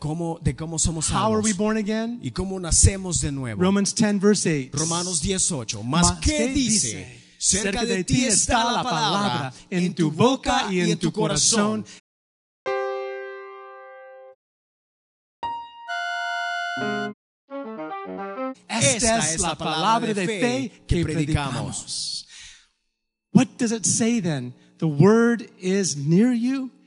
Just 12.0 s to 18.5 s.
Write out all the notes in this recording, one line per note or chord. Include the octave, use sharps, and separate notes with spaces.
G4 C5
A#5
F5 F#6
C3 G#3
C#4
A3
D#3
G4
F#2
G3
C4